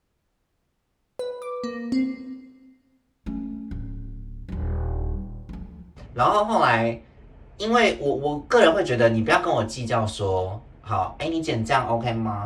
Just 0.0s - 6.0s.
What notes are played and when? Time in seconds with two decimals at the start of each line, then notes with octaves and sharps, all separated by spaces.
1.19 B4
1.42 D6
1.64 A#3
1.92 C4
3.26 A3 C#4
3.71 D1
4.49 D#1 D3
5.49 D2 F3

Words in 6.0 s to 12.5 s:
然后后来。因为我我个人会觉得，你不要跟我计较说，好，哎，你剪这样 OK 吗？